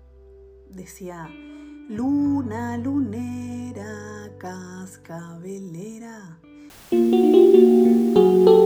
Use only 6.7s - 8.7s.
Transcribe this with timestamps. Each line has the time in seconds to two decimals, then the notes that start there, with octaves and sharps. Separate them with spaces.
6.92 A#3 F4
7.13 F#4
7.23 D#4
7.34 F4 G4
7.54 A#3 F#4
7.85 A#3
8.16 F#3 F#4 G#4
8.47 G4 A4